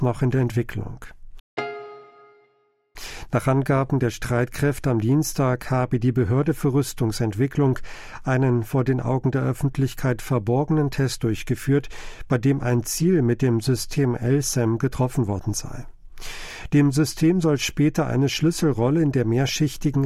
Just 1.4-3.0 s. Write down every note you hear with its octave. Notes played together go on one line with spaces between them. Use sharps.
G#4 F5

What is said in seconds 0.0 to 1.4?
noch in der Entwicklung.